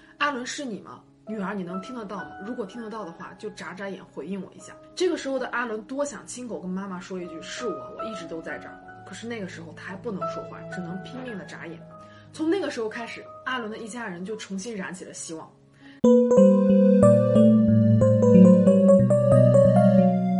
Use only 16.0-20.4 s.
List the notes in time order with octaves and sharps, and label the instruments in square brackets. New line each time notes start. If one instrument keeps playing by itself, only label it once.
[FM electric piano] A#3 B4
B4
G3 C5
G3
A#2 D5
A3 D5
A2
A2 C5
B4
F#3
C5
G3 C#5
C#5
B2
D5
B2 D#5
C#5
B2
F5
F#3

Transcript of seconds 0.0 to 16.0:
：“阿伦是你吗？女儿，你能听得到吗？如果听得到的话，就眨眨眼回应我一下。”这个时候的阿伦多想亲口跟妈妈说一句：“是我，我一直都在这儿。”可是那个时候他还不能说话，只能拼命的眨眼。从那个时候开始，阿伦的一家人就重新燃起了希望。